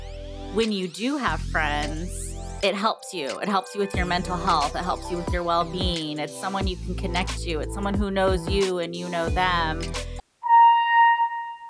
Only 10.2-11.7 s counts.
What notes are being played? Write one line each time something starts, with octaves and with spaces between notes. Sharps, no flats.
A#5